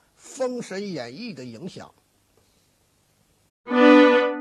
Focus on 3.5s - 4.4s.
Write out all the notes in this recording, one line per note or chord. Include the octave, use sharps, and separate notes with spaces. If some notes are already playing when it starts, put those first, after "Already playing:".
B3 D4 B4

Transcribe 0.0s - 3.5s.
《封神演义》的影响。